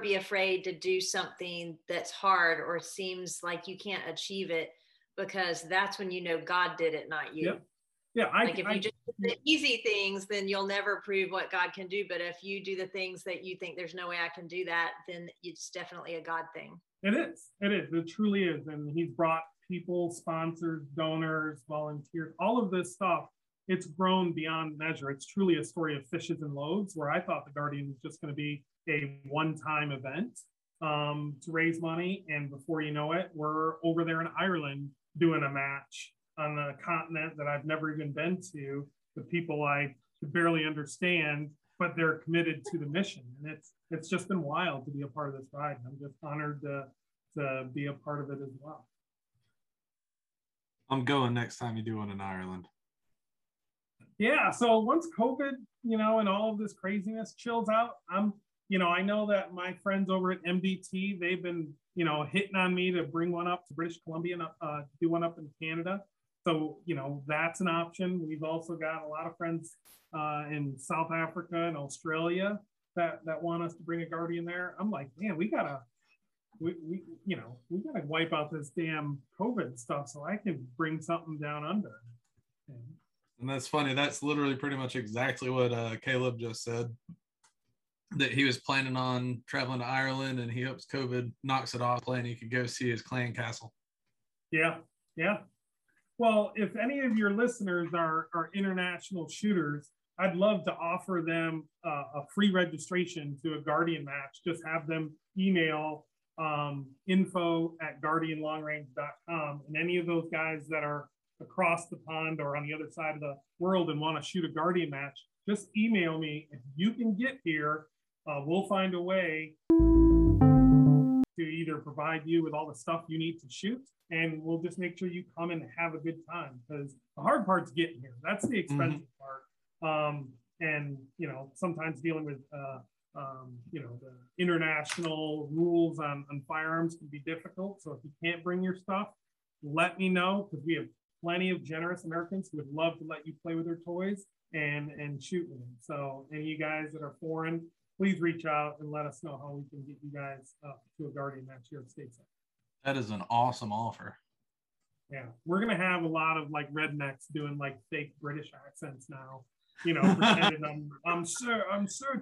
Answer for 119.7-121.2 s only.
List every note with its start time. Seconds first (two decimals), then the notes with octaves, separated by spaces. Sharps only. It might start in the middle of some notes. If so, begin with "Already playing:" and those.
Already playing: E4
119.79 A1
119.95 A1
120.11 A1
120.26 G2
120.41 D3 C4
120.56 G1
120.72 D3
120.86 D3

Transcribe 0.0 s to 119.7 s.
be afraid to do something that's hard or seems like you can't achieve it, because that's when you know God did it, not you." Yep. Yeah, I, like if I, you just do the easy things, then you'll never prove what God can do. But if you do the things that you think there's no way I can do that, then it's definitely a God thing. It is. It is. It truly is. And he's brought people, sponsors, donors, volunteers, all of this stuff. It's grown beyond measure. It's truly a story of fishes and loaves, where I thought the Guardian was just going to be a one-time event um, to raise money, and before you know it, we're over there in Ireland doing a match on a continent that I've never even been to, the people I could barely understand, but they're committed to the mission. And it's it's just been wild to be a part of this ride. I'm just honored to, to be a part of it as well. I'm going next time you do one in Ireland. Yeah. So once COVID, you know, and all of this craziness chills out, I'm, you know, I know that my friends over at MDT, they've been, you know, hitting on me to bring one up to British Columbia and uh, do one up in Canada so you know that's an option. We've also got a lot of friends uh, in south africa and australia that that want us to bring a guardian there. I'm like man we gotta we, we you know we gotta wipe out this damn covid stuff so i can bring something down under. And that's funny. That's literally pretty much exactly what uh, caleb just said that he was planning on traveling to ireland and he hopes covid knocks it off and he could go see his clan castle. Yeah yeah well, if any of your listeners are, are international shooters, I'd love to offer them uh, a free registration to a Guardian match. Just have them email um, info at guardianlongrange.com. And any of those guys that are across the pond or on the other side of the world and want to shoot a Guardian match, just email me. If you can get here, uh, we'll find a way